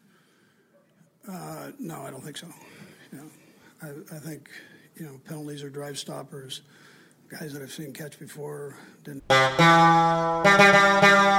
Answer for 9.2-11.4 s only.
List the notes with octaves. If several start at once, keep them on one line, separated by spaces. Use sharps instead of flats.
C3
E3
G3
G3
G3
G3